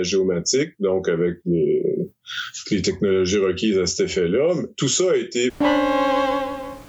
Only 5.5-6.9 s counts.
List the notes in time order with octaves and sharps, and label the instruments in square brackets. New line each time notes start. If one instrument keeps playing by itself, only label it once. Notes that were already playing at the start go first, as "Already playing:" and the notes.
[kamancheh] C#4 C5 [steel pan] D4 B5